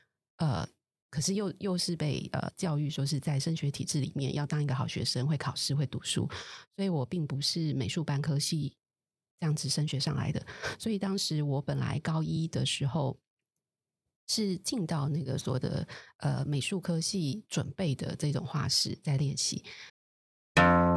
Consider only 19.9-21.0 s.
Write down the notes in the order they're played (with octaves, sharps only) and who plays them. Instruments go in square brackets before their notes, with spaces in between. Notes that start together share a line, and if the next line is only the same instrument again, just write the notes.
[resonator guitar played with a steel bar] F2